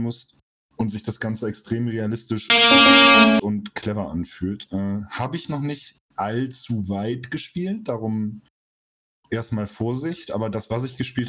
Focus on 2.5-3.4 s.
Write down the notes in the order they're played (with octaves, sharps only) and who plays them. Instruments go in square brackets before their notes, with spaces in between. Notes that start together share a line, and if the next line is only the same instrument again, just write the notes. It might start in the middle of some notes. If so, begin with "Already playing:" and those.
Already playing: [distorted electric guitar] A#3
[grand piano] C#4
C#4
A3